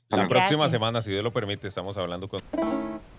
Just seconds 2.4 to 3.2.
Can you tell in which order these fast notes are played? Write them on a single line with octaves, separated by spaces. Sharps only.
D#4 E4 A3 D#3 C#4